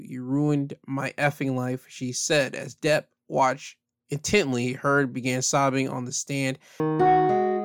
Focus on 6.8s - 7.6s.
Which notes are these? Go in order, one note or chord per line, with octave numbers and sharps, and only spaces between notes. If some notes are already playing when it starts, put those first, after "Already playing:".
Already playing: D#3
F#4
G#3